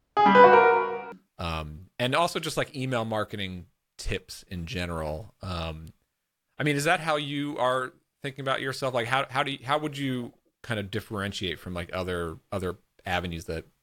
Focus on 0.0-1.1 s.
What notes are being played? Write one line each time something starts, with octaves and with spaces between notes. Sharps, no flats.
G#4
G3
B4
F#4
A#4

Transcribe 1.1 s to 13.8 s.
Um, and also just like email marketing tips in general. Um, I mean, is that how you are thinking about yourself? Like how, how do you, how would you kind of differentiate from like other, other avenues that,